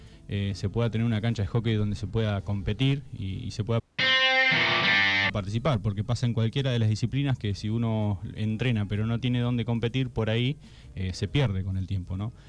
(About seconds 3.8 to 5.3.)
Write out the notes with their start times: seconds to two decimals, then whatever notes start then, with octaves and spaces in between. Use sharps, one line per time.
4.00 C4
4.52 E2 A#2
4.84 G3 D4